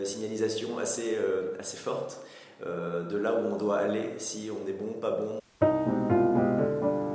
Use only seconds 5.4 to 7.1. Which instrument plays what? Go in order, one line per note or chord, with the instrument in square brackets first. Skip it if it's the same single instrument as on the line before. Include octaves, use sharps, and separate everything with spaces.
[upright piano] C2 [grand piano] D#4
[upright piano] B2 G#3 C4 G4
[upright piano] C2 [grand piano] F4
[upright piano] B2 G#3 C4 G4
D3
G3 D4